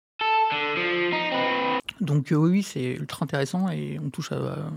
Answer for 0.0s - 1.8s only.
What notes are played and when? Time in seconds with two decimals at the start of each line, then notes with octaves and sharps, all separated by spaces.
0.21 A4
0.52 D3
0.77 F3
1.13 D#4
1.32 C4 B4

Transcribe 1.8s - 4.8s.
Donc oui, c'est ultra intéressant et on touche à,